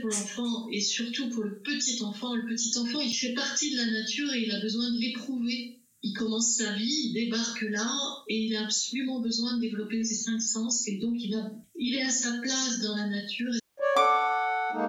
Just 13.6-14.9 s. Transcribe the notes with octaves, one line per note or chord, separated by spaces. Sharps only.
C#5 D5
A4 F#5 D6
G#3 A#3 D#4